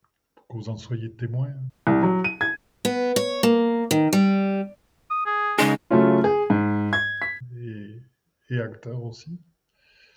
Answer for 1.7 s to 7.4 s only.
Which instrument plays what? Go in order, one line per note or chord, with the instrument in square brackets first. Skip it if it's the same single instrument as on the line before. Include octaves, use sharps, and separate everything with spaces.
[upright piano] C2
F#3
D#7
G#6
[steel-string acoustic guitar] B3
C#5
A#3
D#3
G3
[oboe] D#6
G#4
[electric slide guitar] C#3 D#4 G#4 [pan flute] G#3
[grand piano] C#3 F#3 A3 C#4 F4
G#4
G#2
G#6
B6